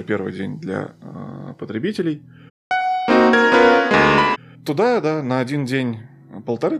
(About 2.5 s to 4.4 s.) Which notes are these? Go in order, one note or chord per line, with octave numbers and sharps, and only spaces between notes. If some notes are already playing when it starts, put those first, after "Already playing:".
F#5
A#3 C4 D#4 F#4
A#4 G#6
B3 C#4 F4 A#4 B4
D2 G#3
B5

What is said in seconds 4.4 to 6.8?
Туда, да, на один день полторы